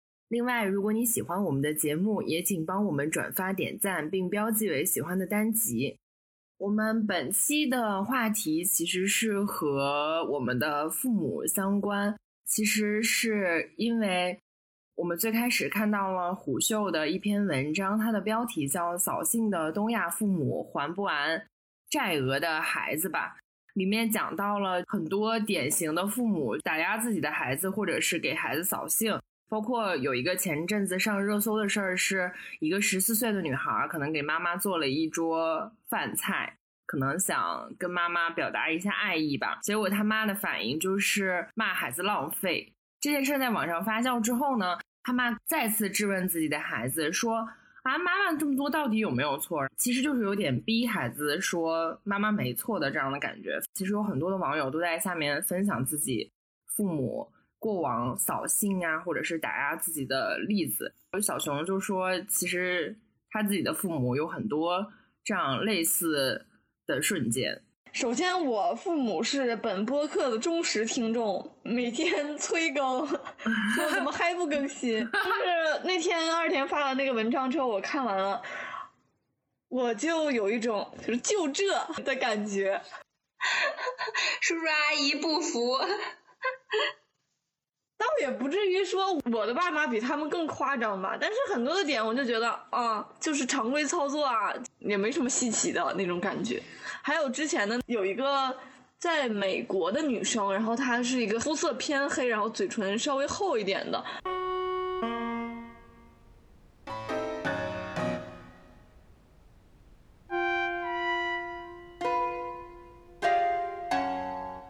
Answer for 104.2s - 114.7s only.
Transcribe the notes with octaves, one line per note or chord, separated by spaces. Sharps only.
F#4
A#3
A2 B5
C4 D#4 E4 G4 A4 D#5
F#2 A2 D#4 F#6 G#6 A6
A#1 F#2 B2 D#5
F4 G5
B5
F4 B4
F4 G4 G#4 D5 D#5 F5
F#2 C#4 C#5 F#5 A5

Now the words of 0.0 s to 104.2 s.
另外，如果你喜欢我们的节目，也请帮我们转发、点赞，并标记为喜欢的单集。我们本期的话题其实是和我们的父母相关，其实是因为我们最开始看到了虎嗅的一篇文章，它的标题叫《扫兴的东亚父母还不完债额的孩子吧》。里面讲到了很多典型的父母打压自己的孩子，或者是给孩子扫兴。包括有一个前阵子上热搜的事儿，是一个十四岁的女孩，可能给妈妈做了一桌饭菜，可能想跟妈妈表达一下爱意吧。结果他妈的反应就是骂孩子浪费。这件事在网上发酵之后呢，他妈再次质问自己的孩子说。啊，妈妈这么做到底有没有错？其实就是有点逼孩子说妈妈没错的这样的感觉。其实有很多的网友都在下面分享自己父母过往扫兴啊，或者是打压自己的例子。有小熊就说，其实他自己的父母有很多这样类似的瞬间。首先，我父母是本播客的忠实听众，每天催更， 说怎么还不更新？就是那天二田发了那个文章之后，我看完了，我就有一种就是就这的感觉，叔叔阿姨不服。倒也不至于说我的爸妈比他们更夸张吧，但是很多的点我就觉得啊，就是常规操作啊，也没什么稀奇的那种感觉。还有之前的有一个在美国的女生，然后她是一个肤色偏黑，然后嘴唇稍微厚一点的